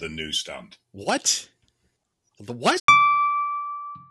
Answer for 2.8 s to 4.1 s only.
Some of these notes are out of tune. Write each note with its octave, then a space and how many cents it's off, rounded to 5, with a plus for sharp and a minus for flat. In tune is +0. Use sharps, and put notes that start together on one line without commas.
D6 -15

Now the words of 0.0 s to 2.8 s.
the newsstand. What? The what?